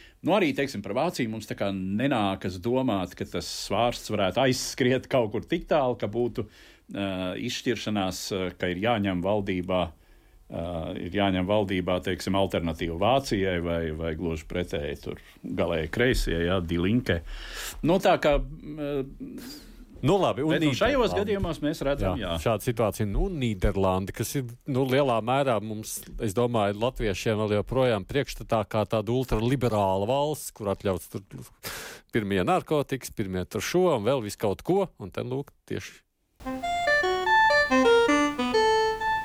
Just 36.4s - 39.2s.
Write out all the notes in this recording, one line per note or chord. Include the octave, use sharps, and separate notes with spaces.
C4
F5
D5
F#4
A5
D5
C4
A#4
D4
B3
A4
A5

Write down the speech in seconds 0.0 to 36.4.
Nu, arī teiksim, par Vāciju mums nenākas domāt, ka tas svārsts varētu aizskriet kaut kur tik tālu, ka būtu uh, izšķiršanās, ka ir jāņem valdībā uh, Uh, ir jāņem valdībā teiksim, alternatīva Vācijai vai, vai gluži pretēji tur galēji kreisie, jā, dilinke. Nu, tā kā. Uh, Nu, labi, Bet, nu, šajos gadījumos mēs redzam, jā. šāda situācija. Nu, Nīderlanda, kas ir nu, lielā mērā mums, es domāju, latviešiem vēl joprojām priekšstatā kā tāda ultraliberāla valsts, kur atļauts tur pirmie narkotikas, pirmie tur šo un vēl visu kaut ko. Un te lūk, tieši